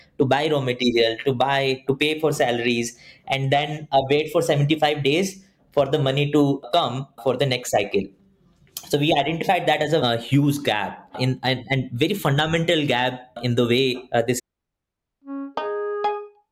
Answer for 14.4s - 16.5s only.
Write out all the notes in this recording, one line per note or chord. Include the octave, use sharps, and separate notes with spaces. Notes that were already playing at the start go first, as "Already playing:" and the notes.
C#4
D#4 G#4
G#5